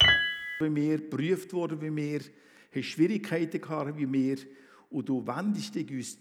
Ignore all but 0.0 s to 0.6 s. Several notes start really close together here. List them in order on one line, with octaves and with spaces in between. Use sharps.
F#7 B6 G#6